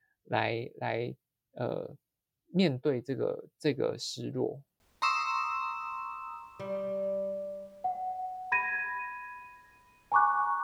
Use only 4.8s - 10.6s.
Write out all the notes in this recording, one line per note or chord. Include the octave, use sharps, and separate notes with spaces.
A#5 C6 C#6 D#6 E6 E7
G3
F#5
B5 G#6 A#6 D#7
G#5 A#5 C#6 D6 F#6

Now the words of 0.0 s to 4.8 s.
来来呃面对这个这个失落，